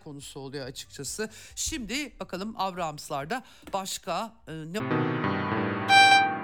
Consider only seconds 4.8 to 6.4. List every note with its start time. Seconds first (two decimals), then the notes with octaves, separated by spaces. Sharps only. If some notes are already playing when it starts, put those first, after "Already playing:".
Already playing: A2 C3
4.90 B2 D#3
5.24 G2
5.51 A2
5.57 G2
5.90 G5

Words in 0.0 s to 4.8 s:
konusu oluyor açıkçası. Şimdi bakalım Abrams'larda başka e, ne